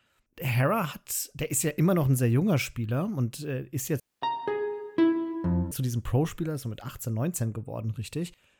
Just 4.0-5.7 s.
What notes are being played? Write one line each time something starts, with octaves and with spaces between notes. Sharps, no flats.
A#5
G#4
E4
F2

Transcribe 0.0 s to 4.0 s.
Hera hat, der ist ja immer noch ein sehr junger Spieler und äh, ist ja